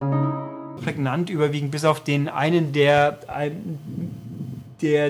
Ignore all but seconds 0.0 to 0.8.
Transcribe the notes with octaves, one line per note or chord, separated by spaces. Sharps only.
C#3
D#4
E4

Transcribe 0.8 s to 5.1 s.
prägnant überwiegend, bis auf den einen, der, der,